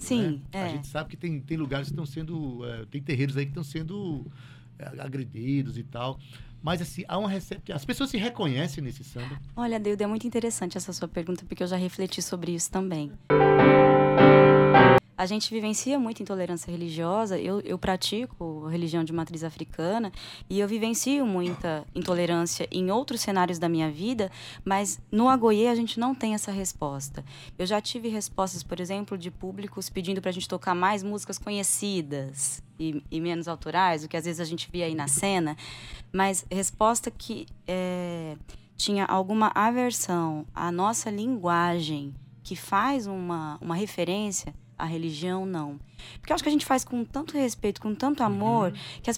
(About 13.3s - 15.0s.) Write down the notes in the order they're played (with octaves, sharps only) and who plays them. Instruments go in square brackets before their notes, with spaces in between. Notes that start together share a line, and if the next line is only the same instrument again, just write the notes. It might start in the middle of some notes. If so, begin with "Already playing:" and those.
Already playing: [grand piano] D3 G3 C4 A4 B4
G4
D3 G3 C4
D3 G3 C4
B2 F#3 C4 G4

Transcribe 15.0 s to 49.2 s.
A gente vivencia muita intolerância religiosa. Eu, eu pratico religião de matriz africana e eu vivencio muita intolerância em outros cenários da minha vida, mas no Agoie a gente não tem essa resposta. Eu já tive respostas, por exemplo, de públicos pedindo para a gente tocar mais músicas conhecidas e, e menos autorais, o que às vezes a gente via aí na cena, mas resposta que é, tinha alguma aversão à nossa linguagem que faz uma, uma referência à religião, não. Porque eu acho que a gente faz com tanto respeito, com tanto amor, que as